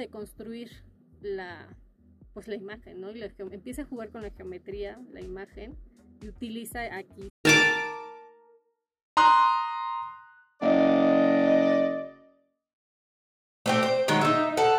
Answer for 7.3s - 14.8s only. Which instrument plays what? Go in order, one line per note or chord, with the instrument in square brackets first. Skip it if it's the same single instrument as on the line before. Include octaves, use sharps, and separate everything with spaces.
[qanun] A#4 A5 D6
[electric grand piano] A#5 C6 D#6 F#6
[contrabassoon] F#1 [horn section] D5 D#5
[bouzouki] A3 C4 G4
C5
D#3 F#3 G#3
D#4 E5
A4 F#5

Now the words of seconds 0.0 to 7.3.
deconstruir la, pues la imagen, ¿no? Y empieza a jugar con la geometría, la imagen, utiliza aquí